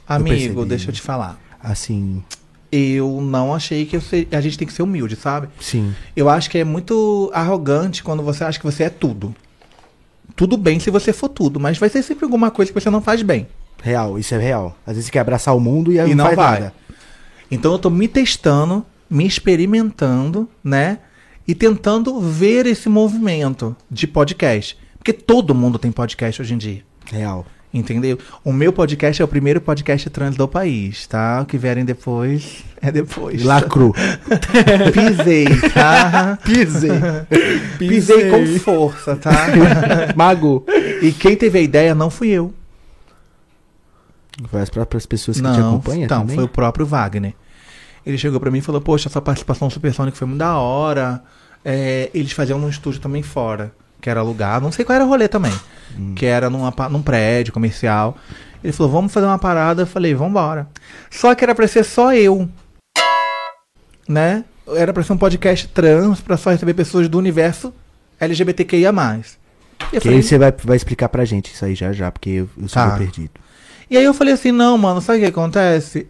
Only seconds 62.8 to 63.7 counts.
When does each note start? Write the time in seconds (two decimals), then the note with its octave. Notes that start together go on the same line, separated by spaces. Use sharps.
62.96 C#5 E5 F5 B5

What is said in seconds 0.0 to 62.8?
Eu Amigo, percebi. deixa eu te falar. Assim, Eu não achei que ser- a gente tem que ser humilde, sabe? sim. Eu acho que é muito arrogante quando você acha que você é tudo. Tudo bem se você for tudo, mas vai ser sempre alguma coisa que você não faz bem. Real, isso é real. Às vezes você quer abraçar o mundo e E não, não vai. nada. Então eu tô me testando, me experimentando, né? E tentando ver esse movimento de podcast. Porque todo mundo tem podcast hoje em dia. Real. Entendeu? O meu podcast é o primeiro podcast trans do país, tá? O que vierem depois é depois. Lacro. Pisei, tá? Pisei. Pisei com força, tá? Mago. E quem teve a ideia não fui eu. Foi as próprias pessoas que te Não, acompanham então, também? foi o próprio Wagner. Ele chegou pra mim e falou, poxa, sua participação no Supersonic foi muito da hora. É, eles faziam num estúdio também fora, que era alugado. Não sei qual era o rolê também. Hum. Que era numa, num prédio comercial. Ele falou, vamos fazer uma parada. Eu falei, vambora. Só que era pra ser só eu,